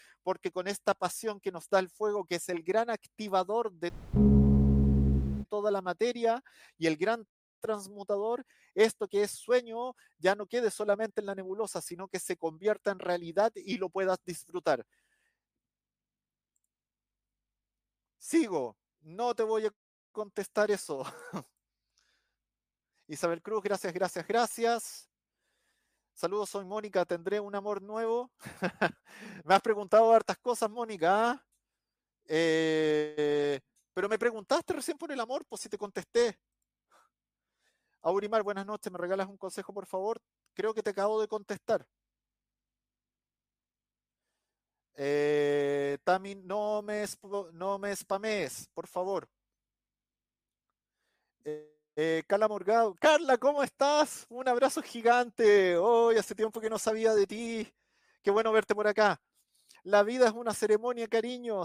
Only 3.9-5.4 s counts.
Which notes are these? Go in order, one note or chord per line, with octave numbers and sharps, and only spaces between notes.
C2 G#3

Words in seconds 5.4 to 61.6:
toda la materia y el gran transmutador, esto que es sueño ya no quede solamente en la nebulosa, sino que se convierta en realidad y lo puedas disfrutar. Sigo, no te voy a contestar eso. Isabel Cruz, gracias, gracias, gracias. Saludos, soy Mónica, ¿tendré un amor nuevo? me has preguntado hartas cosas, Mónica. ¿ah? Eh, pero me preguntaste recién por el amor, pues si te contesté. Aurimar, buenas noches, ¿me regalas un consejo, por favor? Creo que te acabo de contestar. Eh, Tami, no me, no me spamees, por favor. Eh, eh, Carla Morgado. Carla, ¿cómo estás? Un abrazo gigante. Hoy hace tiempo que no sabía de ti. Qué bueno verte por acá. La vida es una ceremonia, cariño.